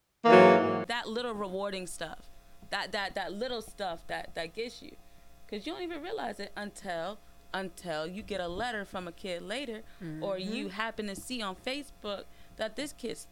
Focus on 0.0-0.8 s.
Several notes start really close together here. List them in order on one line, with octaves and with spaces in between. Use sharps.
A#3 E3 F#3 G#2